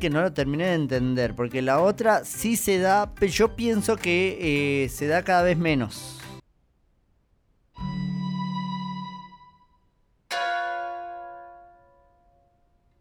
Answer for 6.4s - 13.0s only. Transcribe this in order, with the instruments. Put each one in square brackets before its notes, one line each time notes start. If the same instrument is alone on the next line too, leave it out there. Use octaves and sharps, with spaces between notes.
[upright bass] D3 F#3 [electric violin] B5
[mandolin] F4 B4 C#5